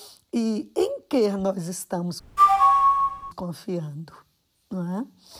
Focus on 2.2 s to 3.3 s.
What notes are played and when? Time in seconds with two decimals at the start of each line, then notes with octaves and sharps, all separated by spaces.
2.38 D6
2.48 G5
2.59 C#6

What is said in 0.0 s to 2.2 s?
E em que nós estamos